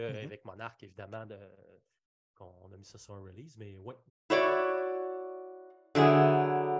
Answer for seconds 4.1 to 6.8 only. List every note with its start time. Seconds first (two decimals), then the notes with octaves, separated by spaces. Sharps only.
4.30 E4 F#4 C#5 D5
5.95 D3 F#3 E4 G#4